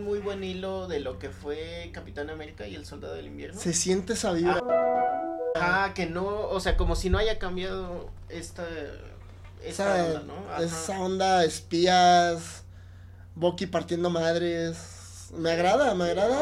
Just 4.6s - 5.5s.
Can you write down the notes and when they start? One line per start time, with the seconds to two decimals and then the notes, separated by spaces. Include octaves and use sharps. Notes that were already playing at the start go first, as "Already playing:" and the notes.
Already playing: B3
4.69 E5
4.82 F#5
4.95 F#5
5.08 C#4 E5
5.18 E4
5.38 B4